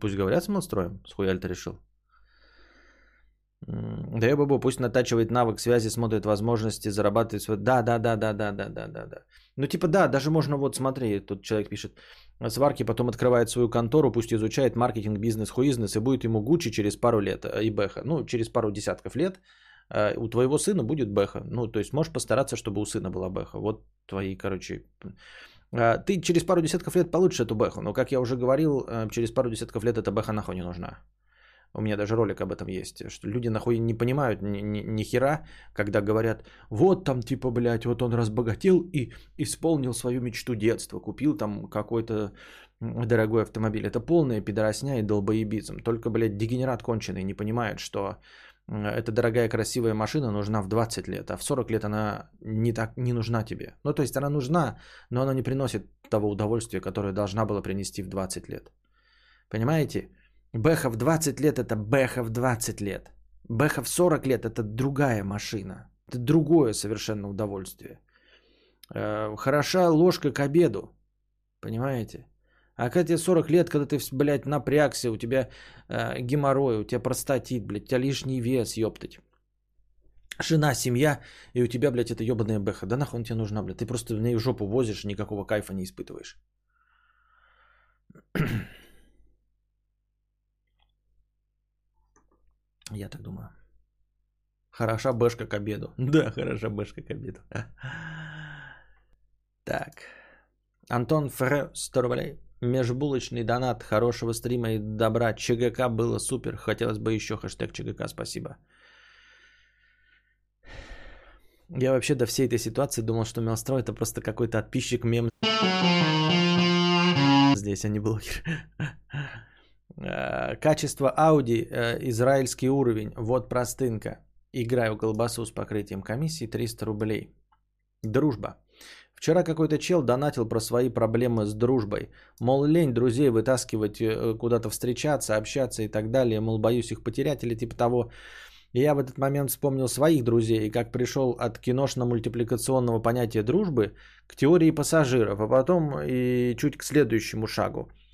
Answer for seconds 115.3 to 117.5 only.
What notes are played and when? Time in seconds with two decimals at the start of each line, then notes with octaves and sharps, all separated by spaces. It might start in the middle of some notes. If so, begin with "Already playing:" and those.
115.43 A3
115.63 F#3
115.82 F3
116.01 D#3
116.30 F3
116.58 F3
117.16 C#3